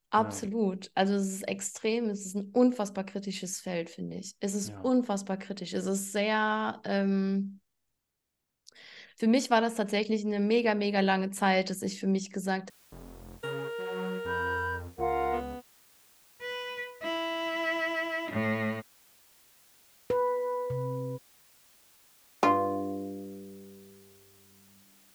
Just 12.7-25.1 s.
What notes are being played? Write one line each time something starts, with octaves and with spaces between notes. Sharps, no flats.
F1
C#3 A#4
F#3
F2 B5 G6
C#2 F4 A#4 F#5
B3
B4
E4
A2
B4
C3
G2 F4